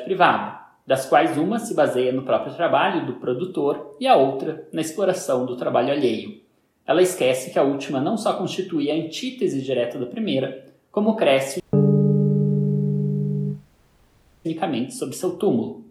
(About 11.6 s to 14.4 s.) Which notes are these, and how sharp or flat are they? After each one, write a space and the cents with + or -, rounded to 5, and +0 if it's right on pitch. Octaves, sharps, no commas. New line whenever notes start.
D3 -25 G3 +0 G#4 +0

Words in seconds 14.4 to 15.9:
unicamente sob seu túmulo.